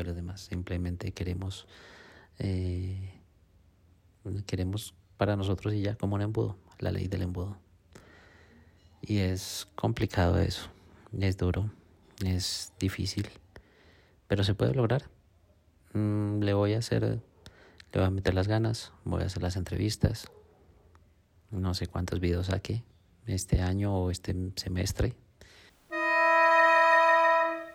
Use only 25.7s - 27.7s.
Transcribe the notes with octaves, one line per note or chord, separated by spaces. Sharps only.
E4 D#5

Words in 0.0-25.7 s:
los demás, simplemente queremos, eh, queremos para nosotros y ya como un embudo, la ley del embudo. Y es complicado eso, es duro, es difícil, pero se puede lograr. Mm, le voy a hacer, le voy a meter las ganas, voy a hacer las entrevistas, no sé cuántos videos saqué este año o este semestre.